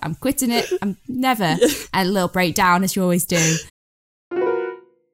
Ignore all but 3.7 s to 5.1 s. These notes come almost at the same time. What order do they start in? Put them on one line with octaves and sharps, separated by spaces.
F4 F#4 B4 A#4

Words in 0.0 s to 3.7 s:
I'm quitting it. I'm never. And a little breakdown, as you always do.